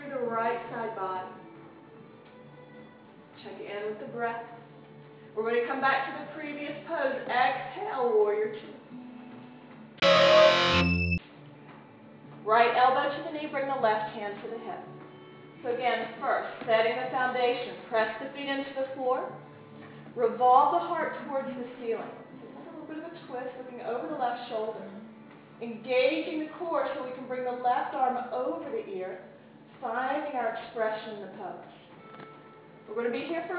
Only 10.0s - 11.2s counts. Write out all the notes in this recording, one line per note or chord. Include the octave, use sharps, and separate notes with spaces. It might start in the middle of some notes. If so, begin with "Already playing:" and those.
F3 C#5 D#5 E5
F2 E7